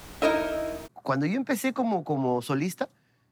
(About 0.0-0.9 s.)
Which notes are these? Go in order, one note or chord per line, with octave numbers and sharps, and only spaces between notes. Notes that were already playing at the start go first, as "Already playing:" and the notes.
D#4 E4 A#4 D#5 E5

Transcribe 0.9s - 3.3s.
cuando yo empecé como, como solista,